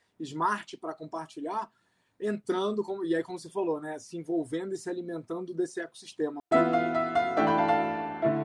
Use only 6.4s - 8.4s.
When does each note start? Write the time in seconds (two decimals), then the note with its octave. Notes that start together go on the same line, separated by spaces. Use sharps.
6.51 E3 B3 F4 E5
6.73 F5
6.95 E5
7.15 F5
7.37 E3 A3 D4 E5 G5
7.47 G5 B5
7.58 F5 A5
7.68 F5 A5
8.22 D3 A3 E4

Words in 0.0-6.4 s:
smart para compartilhar, entrando, como, e aí como você falou, né, se envolvendo e se alimentando desse ecossistema,